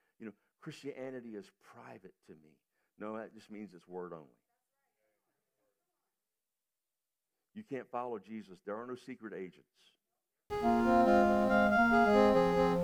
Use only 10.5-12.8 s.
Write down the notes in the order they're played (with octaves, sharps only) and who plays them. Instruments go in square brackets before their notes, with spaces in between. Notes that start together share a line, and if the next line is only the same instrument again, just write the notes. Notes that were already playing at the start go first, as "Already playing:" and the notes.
Already playing: [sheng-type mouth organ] G#4
[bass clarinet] A#3 [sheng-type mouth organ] F4
[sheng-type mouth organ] C4
[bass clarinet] G#3 [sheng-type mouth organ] F4
[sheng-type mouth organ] C4
[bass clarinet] G#3 [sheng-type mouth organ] F5
[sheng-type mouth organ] F5
[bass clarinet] A#3
[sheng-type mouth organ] G#4
[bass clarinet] G#3
[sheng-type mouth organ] C4
[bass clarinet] F3 [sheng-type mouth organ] G#4
[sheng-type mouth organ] C4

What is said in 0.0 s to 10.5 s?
you know, Christianity is private to me. No, that just means it's word only. You can't follow Jesus. There are no secret agents